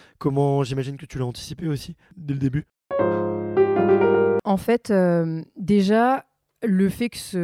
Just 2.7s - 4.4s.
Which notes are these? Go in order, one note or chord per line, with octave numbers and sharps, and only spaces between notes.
C#5
G#2 F3 C5
G4
G#2 G3 F4
G4
A#4
A#4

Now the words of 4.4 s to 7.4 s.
En fait, euh, déjà le fait que